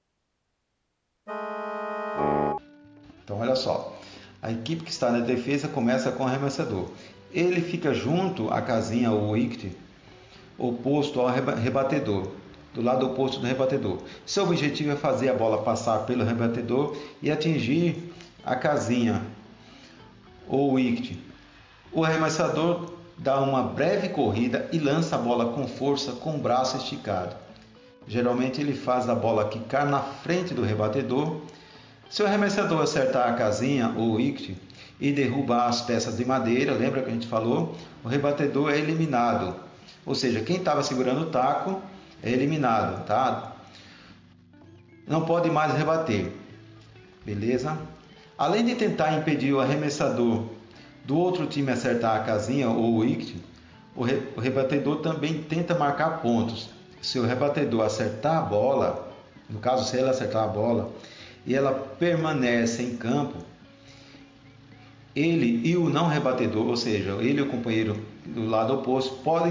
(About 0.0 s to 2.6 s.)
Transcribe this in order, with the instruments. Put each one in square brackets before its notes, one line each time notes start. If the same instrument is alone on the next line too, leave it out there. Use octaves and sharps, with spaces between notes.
[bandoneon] G#3 A3 D#5
[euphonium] D2 [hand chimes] G4 G#5 C#6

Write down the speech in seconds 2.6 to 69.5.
Então, olha só, a equipe que está na defesa começa com o arremessador. Ele fica junto à casinha ou wicket oposto ao rebatedor, do lado oposto do rebatedor. Seu objetivo é fazer a bola passar pelo rebatedor e atingir a casinha ou wicket. O arremessador dá uma breve corrida e lança a bola com força com o braço esticado. Geralmente ele faz a bola quicar na frente do rebatedor. Se o arremessador acertar a casinha ou wicket e derrubar as peças de madeira, lembra que a gente falou? O rebatedor é eliminado. Ou seja, quem estava segurando o taco é eliminado, tá? Não pode mais rebater. Beleza? Além de tentar impedir o arremessador do outro time acertar a casinha ou o wicket, o, re o rebatedor também tenta marcar pontos. Se o rebatedor acertar a bola, no caso se ele acertar a bola, e ela permanece em campo, ele e o não rebatedor, ou seja, ele e o companheiro do lado oposto, podem